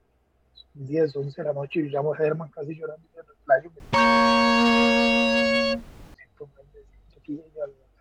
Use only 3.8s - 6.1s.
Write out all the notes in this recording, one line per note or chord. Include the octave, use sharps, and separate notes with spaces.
A#3 C#5 A#5 C#6 G6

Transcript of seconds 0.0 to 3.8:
10, 11 de la noche y llamo a Herman casi llorando en el playa, me